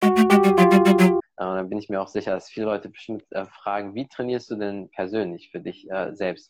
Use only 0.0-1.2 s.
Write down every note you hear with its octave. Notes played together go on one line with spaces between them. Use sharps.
G#3 F#4
A3
G#3 G4
G3
F#3 F4
G3
G3
F#3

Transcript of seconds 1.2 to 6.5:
Äh, dann bin ich mir auch sicher, dass viele Leute bestimmt äh, fragen, wie trainierst du denn persönlich für dich äh, selbst?